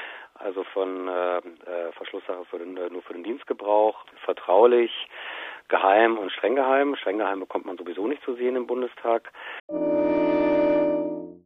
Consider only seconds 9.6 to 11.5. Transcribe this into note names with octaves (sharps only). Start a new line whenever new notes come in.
F2 D4 D#4 D5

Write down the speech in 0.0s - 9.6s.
also von äh, äh, Verschlusssache für den, nur für den Dienstgebrauch, vertraulich, geheim und streng geheim. Streng geheim bekommt man sowieso nicht zu sehen im Bundestag.